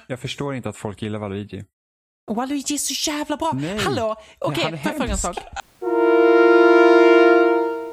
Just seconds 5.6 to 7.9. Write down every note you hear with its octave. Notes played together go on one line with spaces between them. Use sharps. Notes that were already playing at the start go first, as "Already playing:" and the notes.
E4 F4 A#4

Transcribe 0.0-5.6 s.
Jag förstår inte att folk gillar Waluigi. Waluigi är så jävla bra. Nej. Hallå, okej, är får jag fråga en sak?